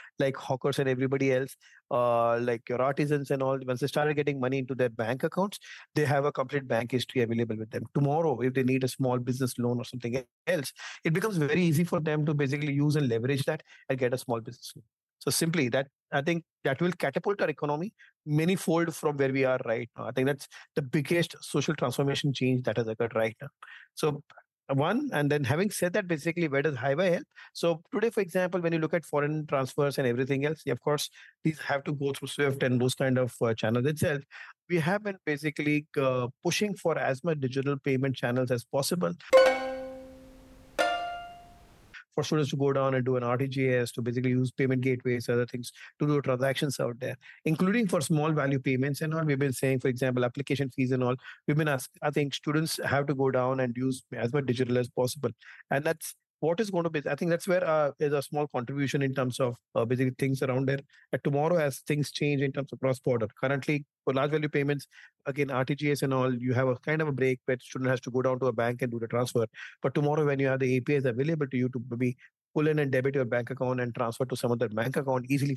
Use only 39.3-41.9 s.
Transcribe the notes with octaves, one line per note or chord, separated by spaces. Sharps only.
C5 F#5
C4 F#5
D5 F5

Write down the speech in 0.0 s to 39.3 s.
like hawkers and everybody else, uh, like your artisans and all, once they started getting money into their bank accounts, they have a complete bank history available with them. Tomorrow, if they need a small business loan or something else, it becomes very easy for them to basically use and leverage that and get a small business loan. So simply that I think that will catapult our economy many fold from where we are right now. I think that's the biggest social transformation change that has occurred right now. So one and then having said that basically where does HiWi help? So today for example when you look at foreign transfers and everything else of course these have to go through swift and those kind of uh, channels itself. We have been basically uh, pushing for as much digital payment channels as possible